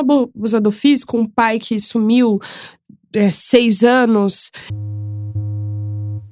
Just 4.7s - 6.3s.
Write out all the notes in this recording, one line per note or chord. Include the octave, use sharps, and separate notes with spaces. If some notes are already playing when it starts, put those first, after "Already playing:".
Already playing: G#2
G#2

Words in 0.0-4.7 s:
abu- abusador físico, um pai que sumiu. é, seis anos,